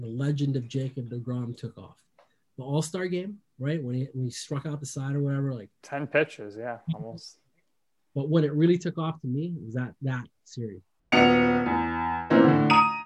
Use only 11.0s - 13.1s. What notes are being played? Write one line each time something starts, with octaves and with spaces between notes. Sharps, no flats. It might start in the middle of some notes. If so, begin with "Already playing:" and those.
D#1 B3 F#4 C#7 F7
E2
E3 A#3 C4 C#4
A2 D3
A#5 D#6 D#7